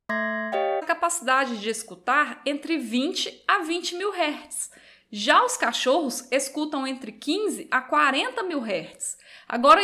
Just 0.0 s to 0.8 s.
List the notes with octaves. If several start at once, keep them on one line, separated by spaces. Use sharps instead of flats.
A3 E5 C6 G#6 A#6
G4 C#5 D#5 F5 G5